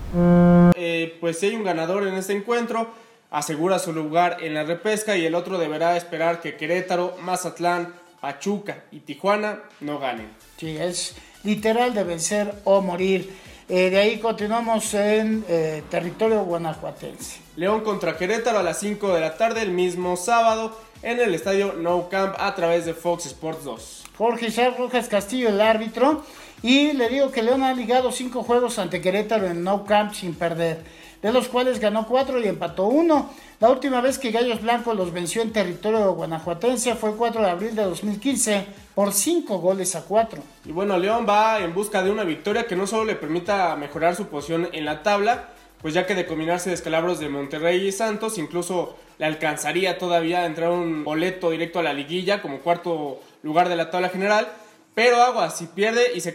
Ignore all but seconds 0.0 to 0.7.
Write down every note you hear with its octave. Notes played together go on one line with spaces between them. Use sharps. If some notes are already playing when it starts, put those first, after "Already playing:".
F3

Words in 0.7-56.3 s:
eh, pues si hay un ganador en este encuentro, asegura su lugar en la repesca y el otro deberá esperar que Querétaro, Mazatlán, Pachuca y Tijuana no ganen. Sí, es literal de vencer o morir. Eh, de ahí continuamos en eh, territorio guanajuatense. León contra Querétaro a las 5 de la tarde el mismo sábado en el estadio No Camp a través de Fox Sports 2. Jorge Isaac Rojas Castillo, el árbitro. Y le digo que León ha ligado 5 juegos ante Querétaro en No Camp sin perder, de los cuales ganó 4 y empató 1. La última vez que Gallos Blancos los venció en territorio guanajuatense fue el 4 de abril de 2015 por 5 goles a 4. Y bueno, León va en busca de una victoria que no solo le permita mejorar su posición en la tabla, pues ya que de combinarse descalabros de Monterrey y Santos, incluso le alcanzaría todavía a entrar un boleto directo a la liguilla como cuarto lugar de la tabla general. Pero agua, si pierde y se